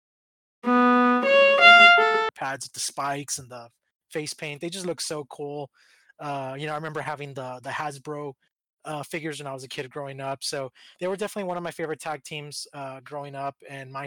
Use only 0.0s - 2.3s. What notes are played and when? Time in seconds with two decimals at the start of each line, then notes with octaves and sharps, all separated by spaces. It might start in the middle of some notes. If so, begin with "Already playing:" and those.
0.66 B3
1.26 C#5
1.62 F5
1.98 A4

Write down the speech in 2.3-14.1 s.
pads, with the spikes and the face paint, they just look so cool. Uh, you know, I remember having the the Hasbro uh, figures when I was a kid growing up. So they were definitely one of my favorite tag teams uh, growing up, and my